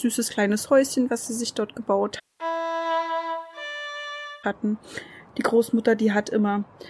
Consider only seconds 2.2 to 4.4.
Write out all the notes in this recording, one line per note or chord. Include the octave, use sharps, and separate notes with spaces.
E4
D5